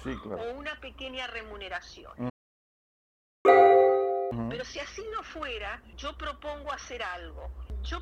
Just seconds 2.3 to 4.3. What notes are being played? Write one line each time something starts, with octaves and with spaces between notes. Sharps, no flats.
G4 A4 C5 F5 G5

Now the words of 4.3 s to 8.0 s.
Pero si así no fuera, yo propongo hacer algo. Yo